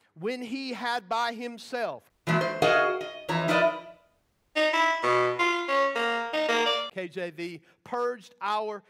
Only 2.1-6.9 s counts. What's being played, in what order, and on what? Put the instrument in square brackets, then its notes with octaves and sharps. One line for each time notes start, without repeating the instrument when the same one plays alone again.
[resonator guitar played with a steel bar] E3 F#3 G#3 A#3
C5
F#4 G#4 A#4 D#5 F5 F#5
D#5
F2 E3 C#5 A#5
F3 E4 A#4 B4 D5 D#5
[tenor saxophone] D#4
E4
B2
F4
C#4
A#3
D#4
A#3
D5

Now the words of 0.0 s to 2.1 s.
When he had by himself,